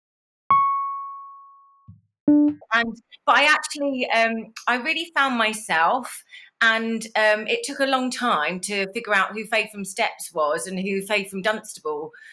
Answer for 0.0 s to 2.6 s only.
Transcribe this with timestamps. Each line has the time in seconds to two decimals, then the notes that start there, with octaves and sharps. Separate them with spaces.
0.50 C#6
2.28 D4